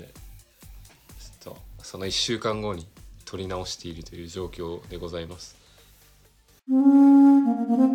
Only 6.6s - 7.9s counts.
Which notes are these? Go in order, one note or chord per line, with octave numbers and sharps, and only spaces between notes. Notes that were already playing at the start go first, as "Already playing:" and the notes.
C4
C#4
A#3
A#3
A#3
C4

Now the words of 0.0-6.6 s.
ちょっとその1週間後に 撮り直しているという状況でございます。